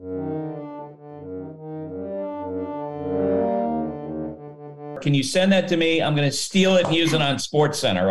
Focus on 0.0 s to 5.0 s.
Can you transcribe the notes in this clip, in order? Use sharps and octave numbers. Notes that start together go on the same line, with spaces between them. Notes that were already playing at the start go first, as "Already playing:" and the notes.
Already playing: F#2
D#3
D3
D4
D3
D3
F#2
D#3
D#3
F#2
G3
D4
F#2
D4
D3
F#2
G3
A#3
D#2
D3
D#2
D3
D3
D3
D3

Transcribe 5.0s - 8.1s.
Can you send that to me? I'm going to steal it and use it on Sports Center.